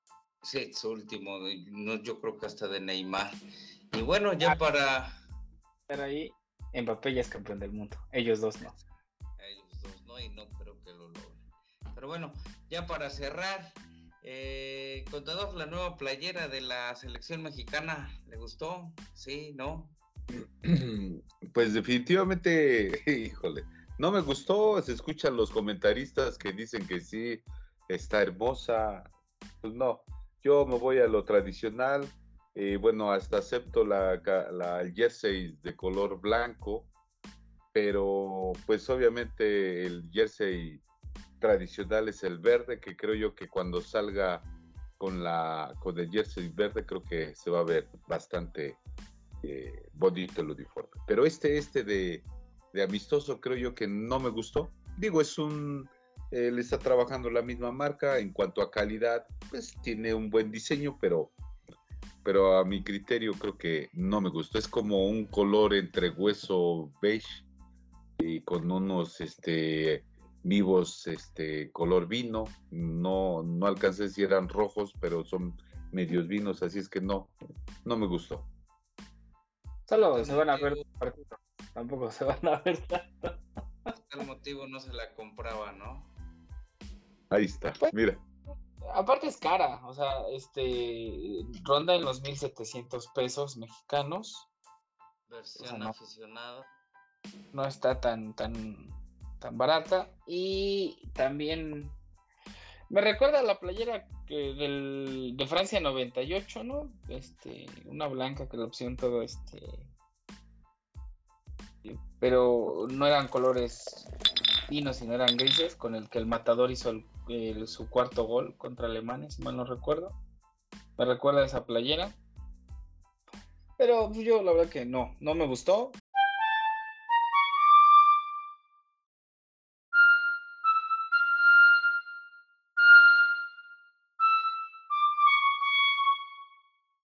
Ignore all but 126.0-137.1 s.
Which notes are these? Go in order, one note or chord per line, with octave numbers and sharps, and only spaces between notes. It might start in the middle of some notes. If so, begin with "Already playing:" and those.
G5
A5
A#5
C#6
D6
F6
E6
E6
F6
F6
F6
E6
D6
D6
C#6
C#6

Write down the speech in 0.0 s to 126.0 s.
Sí, su último, no, yo creo que hasta de Neymar. Y bueno, ya Ah. para Pero ahí Mbappé ya es campeón del mundo. Ellos dos no. ellos dos, ¿no? Y no creo que lo logren. Pero bueno, ya para cerrar, eh, contador, la nueva playera de la selección mexicana, ¿le gustó? Sí, ¿no? Pues definitivamente, híjole, no me gustó. Se escuchan los comentaristas que dicen que sí, está hermosa. Pues no, yo me voy a lo tradicional. Eh, bueno, hasta acepto la, la jersey de color blanco, pero pues obviamente el jersey tradicional es el verde, que creo yo que cuando salga con la con el jersey verde creo que se va a ver bastante eh, bonito el uniforme. Pero este, este de, de amistoso creo yo que no me gustó. Digo, es un, le está trabajando la misma marca en cuanto a calidad, pues tiene un buen diseño, pero, pero a mi criterio creo que no me gustó. Es como un color entre hueso beige y con unos, este, vivos, este, color vino. No, no alcancé si eran rojos, pero son medios vinos, así es que no, no me gustó. Solo se van a ver partidos. Tampoco se van a ver tanto. Por tal motivo no se la compraba, ¿no? Ahí está, Pues- mira. Aparte es cara, o sea, este ronda en los 1700 pesos mexicanos. Versión O sea, no. aficionado. no está tan tan tan barata y también me recuerda a la playera que del, de Francia 98, ¿no? Este, una blanca que la opción todo este pero no eran colores finos, sino eran grises, con el que el matador hizo el- el- su cuarto gol contra Alemania, si mal no recuerdo. Me recuerda a esa playera. Pero pues, yo la verdad que no, no me gustó.